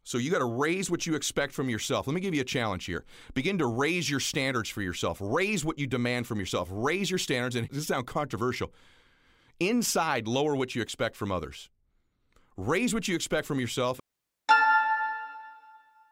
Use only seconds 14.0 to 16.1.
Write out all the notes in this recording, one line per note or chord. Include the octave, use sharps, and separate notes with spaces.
A5 F6